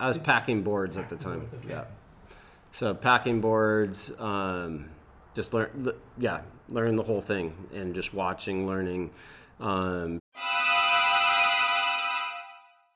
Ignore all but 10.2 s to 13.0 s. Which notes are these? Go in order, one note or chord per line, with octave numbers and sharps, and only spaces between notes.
F5 G5 B5 D#6 E6 F#6